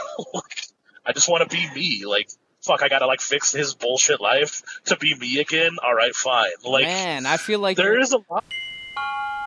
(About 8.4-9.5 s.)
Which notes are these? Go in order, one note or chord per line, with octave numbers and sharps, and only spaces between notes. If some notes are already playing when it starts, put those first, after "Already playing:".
C7 F#7
G#5 C#6 F6